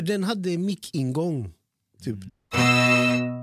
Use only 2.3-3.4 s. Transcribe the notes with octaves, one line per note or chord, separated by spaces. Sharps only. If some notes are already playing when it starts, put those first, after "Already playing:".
B2 D#5 E6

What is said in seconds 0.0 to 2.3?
den hade mick-ingång. Typ.